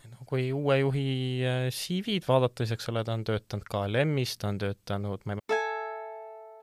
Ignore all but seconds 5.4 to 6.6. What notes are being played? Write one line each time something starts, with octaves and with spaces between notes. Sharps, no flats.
A4 E5 G#5